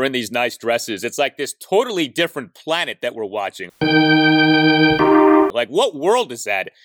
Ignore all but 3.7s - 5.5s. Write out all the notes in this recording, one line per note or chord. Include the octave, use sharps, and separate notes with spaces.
D#3 G5 G6
D#4 F4 G4